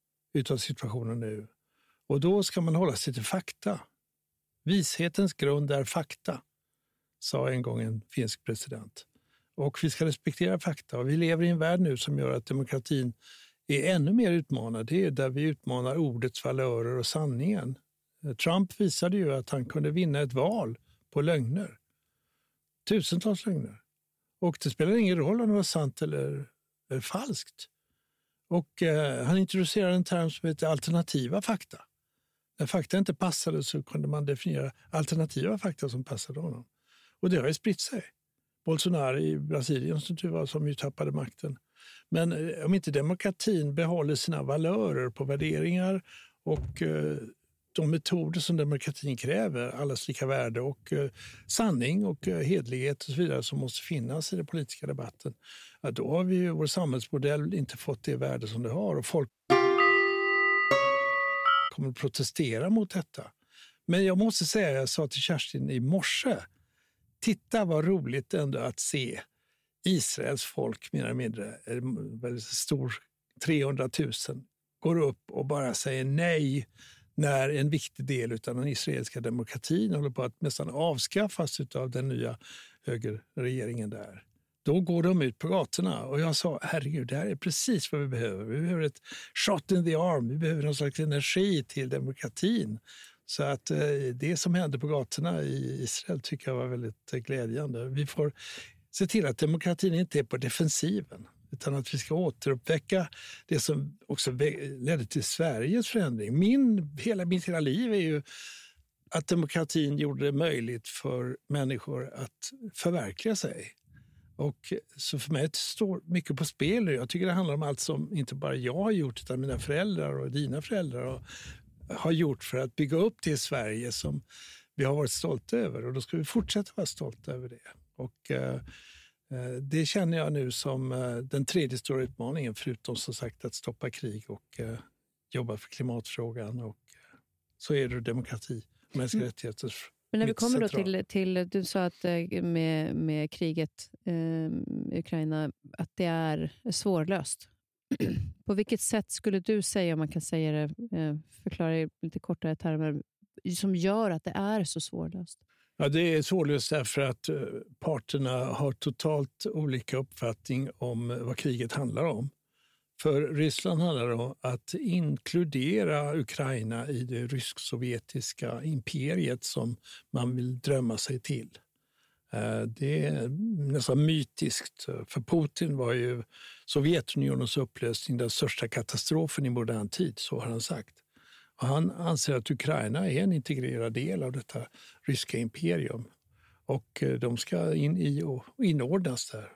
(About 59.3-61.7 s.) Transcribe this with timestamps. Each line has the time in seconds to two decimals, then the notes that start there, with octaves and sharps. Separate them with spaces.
59.50 F4 G4
59.78 D#6 B6
60.71 C#5
61.46 E6 F6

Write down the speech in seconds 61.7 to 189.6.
kommer att protestera mot detta. Men jag måste säga, jag sa till Kerstin i morse, titta vad roligt ändå att se Israels folk, mer eller mindre, väldigt stor, 300 000, går upp och bara säger nej när en viktig del av den israeliska demokratin håller på att nästan avskaffas av den nya högerregeringen där. Då går de ut på gatorna och jag sa, herregud, det här är precis vad vi behöver. Vi behöver ett shot in the arm, vi behöver någon slags energi till demokratin. Så att eh, det som hände på gatorna i Israel tycker jag var väldigt eh, glädjande. Vi får se till att demokratin inte är på defensiven utan att vi ska återuppväcka det som också ledde till Sveriges förändring. Min, hela, mitt hela liv är ju att demokratin gjorde det möjligt för människor att förverkliga sig. Och så för mig står mycket på spel nu. Jag tycker det handlar om allt som inte bara jag har gjort utan mina föräldrar och dina föräldrar har gjort för att bygga upp det Sverige som vi har varit stolta över och då ska vi fortsätta vara stolta över det. Och, Eh, det känner jag nu som eh, den tredje stora utmaningen, förutom som sagt att stoppa krig och eh, jobba för klimatfrågan. Och, så är det demokrati, mänskliga mm. rättigheter. Men när vi kommer då till, till, du sa att med, med kriget eh, i Ukraina, att det är svårlöst. På vilket sätt skulle du säga, om man kan säga det, eh, förklara i lite kortare termer, som gör att det är så svårlöst? Ja, det är svårlöst därför att eh, parterna har totalt olika uppfattning om eh, vad kriget handlar om. För Ryssland handlar det om att inkludera Ukraina i det rysk-sovjetiska imperiet som man vill drömma sig till. Eh, det är nästan mytiskt. För Putin var ju Sovjetunionens upplösning den största katastrofen i modern tid, så har han sagt. Och han anser att Ukraina är en integrerad del av detta ryska imperium. Och eh, de ska in i och inordnas där.